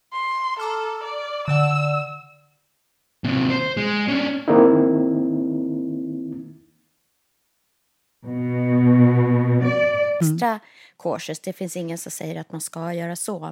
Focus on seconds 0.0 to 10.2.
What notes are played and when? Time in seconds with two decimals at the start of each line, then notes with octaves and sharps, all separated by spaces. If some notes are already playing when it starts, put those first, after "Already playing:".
0.13 C6
0.59 A4 A#5 D6 F6
1.03 D5
1.48 D3 D5 F#5 E6
3.24 D#2 C3
3.50 C5
3.77 G#3
4.08 C#4 D4
4.48 D#3 A#3 C4 D#4 E4
8.27 B2
9.64 D5